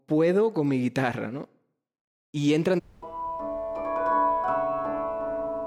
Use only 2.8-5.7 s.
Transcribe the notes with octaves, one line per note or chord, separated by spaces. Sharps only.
E3 B4
A3 D4
E3 D5
C#5
B4
C#5
A3 D4
C#3 E5 F#5
E3 A3 D4
C#3